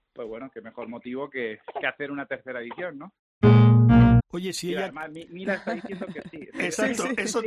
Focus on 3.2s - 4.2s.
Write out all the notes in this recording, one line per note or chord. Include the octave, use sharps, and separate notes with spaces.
A#2 G#3
B1 A#3